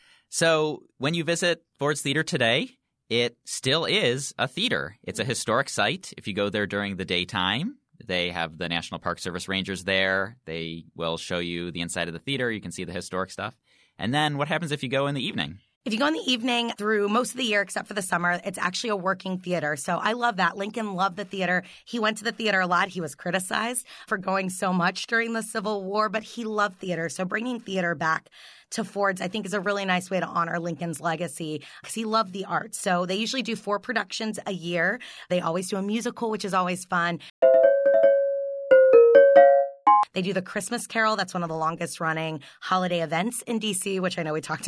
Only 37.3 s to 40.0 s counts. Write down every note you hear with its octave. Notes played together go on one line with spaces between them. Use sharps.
C5 E5
E5
C#5
C#5
E5
C#5
C5
A#4
C#5
C#5 F5
G#5 C6